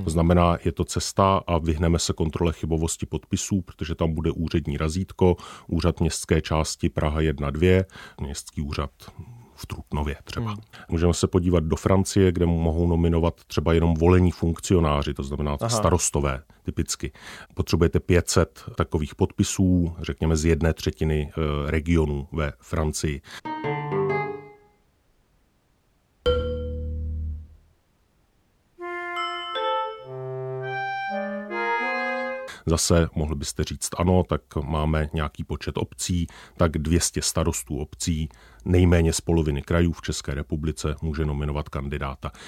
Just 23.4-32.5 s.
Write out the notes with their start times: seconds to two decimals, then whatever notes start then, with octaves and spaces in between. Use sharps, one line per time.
23.45 D#4
23.64 D3
23.92 G2
24.09 G#4
26.26 D#1 D#2 B4
28.79 F4
29.16 E6
29.55 A4 C5
30.01 C3
30.62 G5
31.10 G#3 D5
31.50 F4 G#4 A#4
31.80 B3 C5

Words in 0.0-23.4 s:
To znamená, je to cesta a vyhneme se kontrole chybovosti podpisů, protože tam bude úřední razítko, úřad městské části Praha 1-2, městský úřad v Trutnově třeba. Hmm. Můžeme se podívat do Francie, kde mohou nominovat třeba jenom volení funkcionáři, to znamená Aha. starostové typicky. Potřebujete 500 takových podpisů, řekněme z jedné třetiny eh, regionu ve Francii.